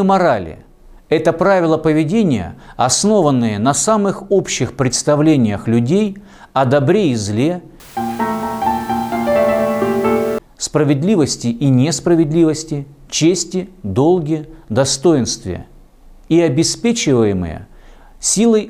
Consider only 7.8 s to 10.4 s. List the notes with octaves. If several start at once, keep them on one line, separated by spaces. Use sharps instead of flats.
A#2 G5
A3 A#5
A3 A#5
G5
A#2 A5
A#2 G5
A#2 F5
D5
A3 E5
E5
A3 D5
A#2 G4
A#2 A4